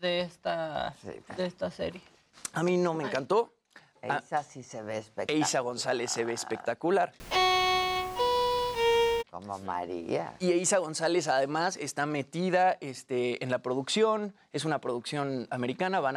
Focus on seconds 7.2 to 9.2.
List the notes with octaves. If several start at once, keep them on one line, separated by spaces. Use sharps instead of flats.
F#4
B4
A#4